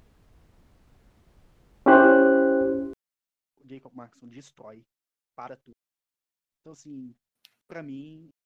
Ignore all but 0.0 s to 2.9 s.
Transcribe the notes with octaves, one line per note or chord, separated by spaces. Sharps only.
C#4 E4 G4 C5 F#6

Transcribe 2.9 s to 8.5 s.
O Jacob Markson destrói. Para tudo. Então, assim, para mim,